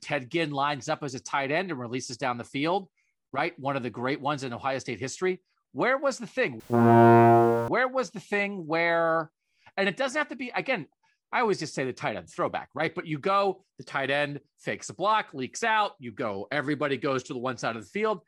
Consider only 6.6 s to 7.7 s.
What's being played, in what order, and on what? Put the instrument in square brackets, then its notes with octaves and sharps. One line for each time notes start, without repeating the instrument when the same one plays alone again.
[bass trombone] A#2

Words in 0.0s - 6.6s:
Ted Ginn lines up as a tight end and releases down the field, right? One of the great ones in Ohio State history. Where was the thing?